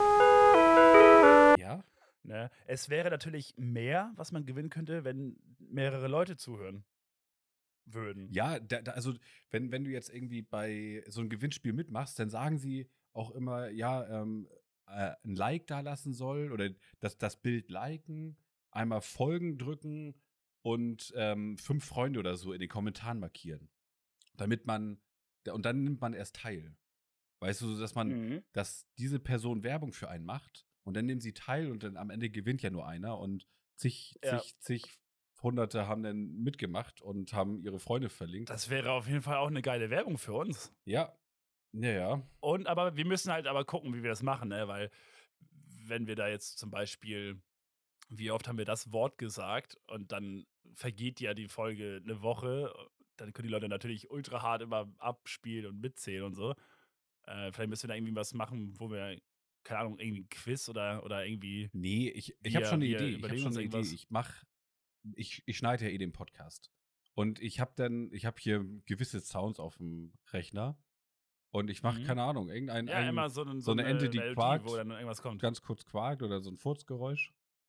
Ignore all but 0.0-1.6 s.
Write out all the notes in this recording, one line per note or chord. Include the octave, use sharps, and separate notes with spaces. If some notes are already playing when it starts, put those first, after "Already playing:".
Already playing: G#4
B4
E4 A4
B4
G#4
A4
D4 B4